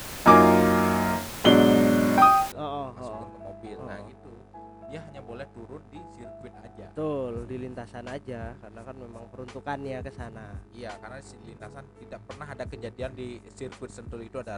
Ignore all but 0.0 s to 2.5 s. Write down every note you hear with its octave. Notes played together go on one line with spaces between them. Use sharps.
F#2 A#3 D#4 F4 G#5 D6
G#2 B2 F#3 D4 G7
G5 D#6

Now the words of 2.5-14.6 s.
Oh, oh, masukin oh. ke mobil nah Oh. gitu dia hanya boleh turun di sirkuit aja Betul, di lintasan aja karena kan memang peruntukannya ke sana. iya karena di lintasan tidak pernah ada kejadian di sirkuit Sentul itu ada